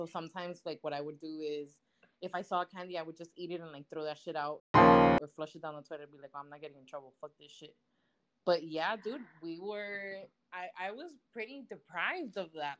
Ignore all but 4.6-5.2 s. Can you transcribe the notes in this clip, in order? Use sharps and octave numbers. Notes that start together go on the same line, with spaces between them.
D#2 C#3 F3 A#3 C#4 C6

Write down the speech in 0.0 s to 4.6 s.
So sometimes like what I would do is if I saw candy, I would just eat it and like throw that shit out